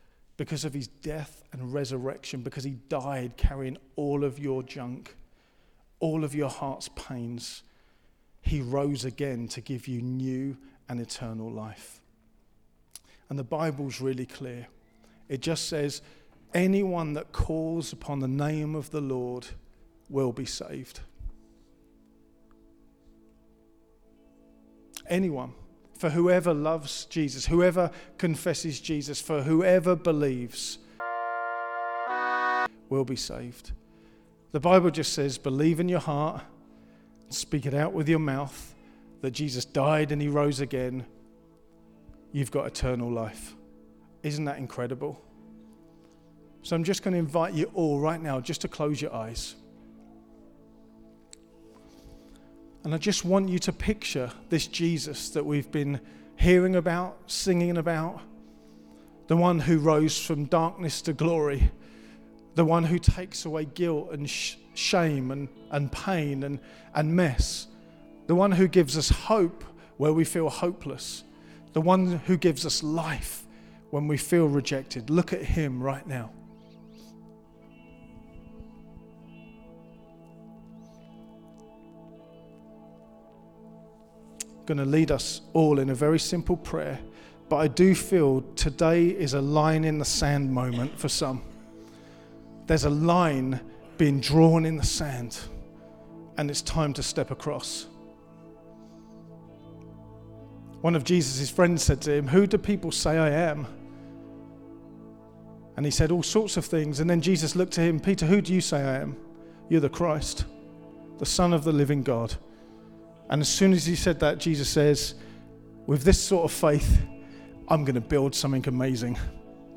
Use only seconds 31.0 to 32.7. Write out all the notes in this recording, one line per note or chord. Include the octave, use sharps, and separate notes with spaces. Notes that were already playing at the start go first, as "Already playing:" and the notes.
Already playing: F4 A#4 D5 F5
B3 D#4 F#4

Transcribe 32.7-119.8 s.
will be saved. The Bible just says, believe in your heart, speak it out with your mouth that Jesus died and he rose again. You've got eternal life. Isn't that incredible? So I'm just going to invite you all right now just to close your eyes. And I just want you to picture this Jesus that we've been hearing about, singing about, the one who rose from darkness to glory, the one who takes away guilt and sh- shame and, and pain and, and mess, the one who gives us hope where we feel hopeless, the one who gives us life when we feel rejected. Look at him right now. Going to lead us all in a very simple prayer. But I do feel today is a line in the sand moment for some. There's a line being drawn in the sand, and it's time to step across. One of Jesus' friends said to him, Who do people say I am? And he said all sorts of things. And then Jesus looked to him, Peter, who do you say I am? You're the Christ, the Son of the living God. And as soon as he said that, Jesus says, With this sort of faith, I'm going to build something amazing.